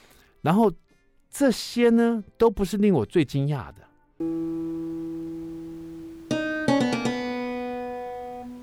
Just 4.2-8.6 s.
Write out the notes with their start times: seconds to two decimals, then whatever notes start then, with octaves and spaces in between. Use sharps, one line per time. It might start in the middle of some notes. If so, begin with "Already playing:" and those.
Already playing: E3
6.31 D#4
6.68 C#4
6.80 B3
6.93 A#3
7.05 B3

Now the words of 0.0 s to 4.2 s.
然后这些呢，都不是令我最惊讶的。